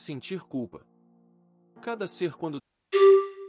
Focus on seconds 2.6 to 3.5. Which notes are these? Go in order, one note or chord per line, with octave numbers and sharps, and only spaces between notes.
G4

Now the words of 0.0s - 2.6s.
sentir culpa. Cada ser quando